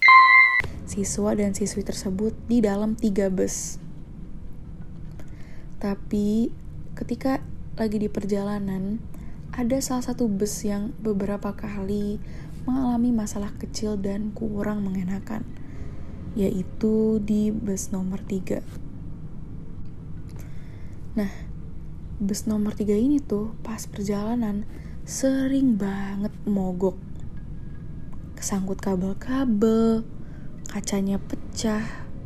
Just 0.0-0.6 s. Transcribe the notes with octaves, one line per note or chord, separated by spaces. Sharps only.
C6 B6 C7